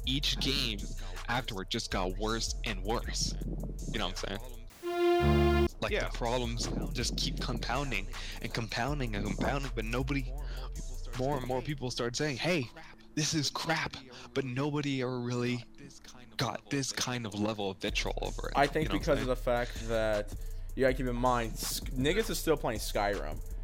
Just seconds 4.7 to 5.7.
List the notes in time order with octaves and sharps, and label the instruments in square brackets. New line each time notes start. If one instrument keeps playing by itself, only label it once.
[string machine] F4
[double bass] D2